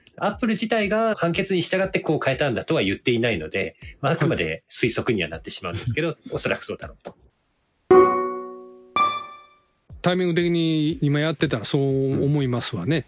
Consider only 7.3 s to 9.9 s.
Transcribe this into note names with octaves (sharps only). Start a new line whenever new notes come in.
F#4
D6